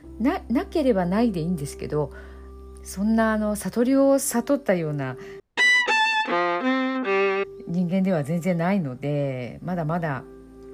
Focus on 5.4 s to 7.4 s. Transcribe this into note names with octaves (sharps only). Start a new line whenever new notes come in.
B5
A5
F3
C4
G3